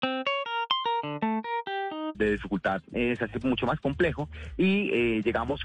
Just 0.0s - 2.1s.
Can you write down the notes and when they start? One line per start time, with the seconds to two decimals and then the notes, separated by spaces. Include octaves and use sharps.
0.03 C4
0.27 C#5
0.46 A#4
0.71 C6
0.86 A#4
1.03 D3
1.22 A3
1.44 A#4
1.67 G4
1.91 D#4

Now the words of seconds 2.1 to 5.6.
de dificultad eh, se hace mucho más complejo y llegamos